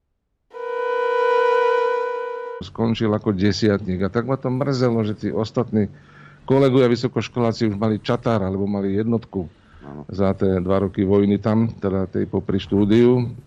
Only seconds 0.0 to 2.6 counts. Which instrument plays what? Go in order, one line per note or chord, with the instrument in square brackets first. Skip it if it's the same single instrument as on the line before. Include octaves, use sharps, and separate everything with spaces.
[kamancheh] A#4 B4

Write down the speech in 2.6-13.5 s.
skončil ako desiatník. A tak ma to mrzelo, že tí ostatní kolegovia vysokoškoláci už mali čatár, alebo mali jednotku za tie dva roky vojny tam, teda tej popri štúdiu.